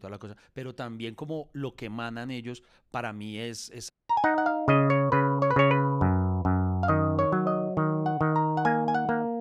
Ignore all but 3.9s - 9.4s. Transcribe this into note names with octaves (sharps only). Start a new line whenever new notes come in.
A#5
G#5
D#4 F#5
F#5
F5
C#3 D#5
C#5
C#3 B4
C#5
B4
C#3 C#5
B4
F#2
F#2
F5
D#3 D#5
C#5
F#3
D#5
D#3
F#5
D#3
A#5
F#5
A#3 G#5
G#5
F#5
A#3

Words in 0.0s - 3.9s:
y toda la cosa, pero también como lo que emanan ellos, para mí es, es